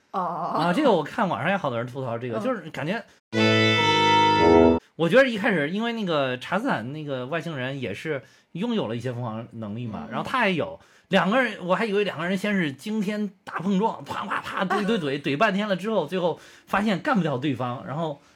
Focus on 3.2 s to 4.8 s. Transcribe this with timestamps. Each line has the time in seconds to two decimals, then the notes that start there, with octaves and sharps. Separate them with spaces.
3.33 A2 A4 B4
3.78 G#1 A#4
4.37 E2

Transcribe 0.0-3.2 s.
哦哦啊，这个我看网上也好多人吐槽这个，就是感觉